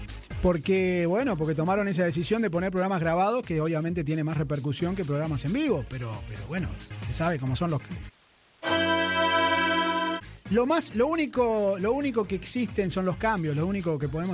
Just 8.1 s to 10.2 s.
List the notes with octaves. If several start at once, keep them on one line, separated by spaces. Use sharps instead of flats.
F#2 E4 G6